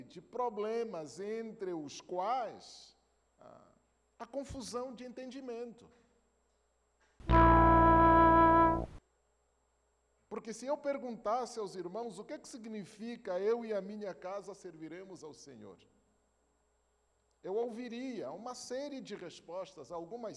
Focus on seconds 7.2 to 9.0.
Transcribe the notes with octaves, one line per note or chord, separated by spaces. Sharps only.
A#1 E4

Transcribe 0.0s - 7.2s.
de problemas entre os quais a, a confusão de entendimento.